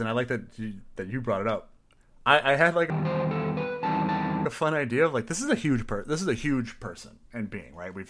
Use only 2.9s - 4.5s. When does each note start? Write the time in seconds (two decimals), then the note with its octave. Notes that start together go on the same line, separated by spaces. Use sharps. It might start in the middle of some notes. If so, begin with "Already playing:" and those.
Already playing: E2 D#3 G3
3.05 C5
3.31 A4
3.57 B4
3.83 E2 D#3 G3 C4 A5
4.09 A5